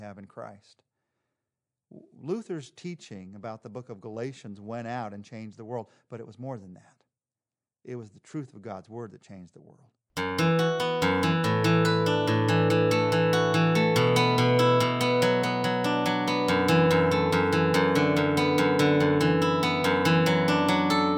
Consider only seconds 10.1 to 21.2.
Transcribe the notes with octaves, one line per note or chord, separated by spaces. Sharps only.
F#2
E3
F#4
B3
F#2
E3
A2
E3
B4
D4
A2
E3
E3
A3
E3
F#4
E3
A3
B2
B3
B2
E4
B2
B3
F#3
B3
F#3
D4
F#3
B3
F#2
E3
F#2
A3
F#2
E3
F#2
D3
F#2
B3
F#2
D3
F#2
E3
E4
B3
F#2
E3
F#3
D4
F#3
A4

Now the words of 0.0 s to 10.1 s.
have in Christ. Luther's teaching about the book of Galatians went out and changed the world, but it was more than that. It was the truth of God's word that changed the world.